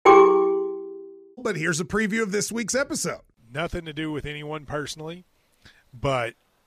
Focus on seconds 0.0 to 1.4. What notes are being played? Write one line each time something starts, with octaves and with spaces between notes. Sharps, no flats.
E4 G4 G#4 G5 C6 D6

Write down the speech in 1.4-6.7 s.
But here's a preview of this week's episode. Nothing to do with anyone personally, but